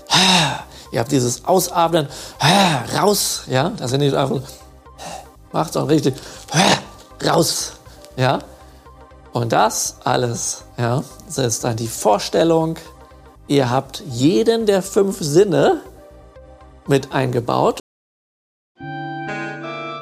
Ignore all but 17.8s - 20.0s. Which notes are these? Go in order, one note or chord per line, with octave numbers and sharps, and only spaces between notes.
D3 C#4 E4 G5
G#3 B3 A4 D5
A#2 E5 D6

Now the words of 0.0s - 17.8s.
ihr habt dieses Ausatmen, raus, ja, das sind nicht einfach, macht auch richtig, raus, ja. Und das alles, ja, das ist dann die Vorstellung, ihr habt jeden der fünf Sinne mit eingebaut.